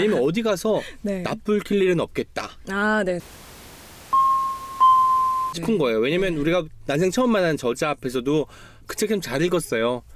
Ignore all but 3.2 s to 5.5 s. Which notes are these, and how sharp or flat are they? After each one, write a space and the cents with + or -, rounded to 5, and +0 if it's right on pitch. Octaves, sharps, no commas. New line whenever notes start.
C6 +40
C6 -10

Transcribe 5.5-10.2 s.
싶은 거예요. 왜냐면 우리가 난생 처음 만난 저자 앞에서도 그 책 좀 잘 읽었어요.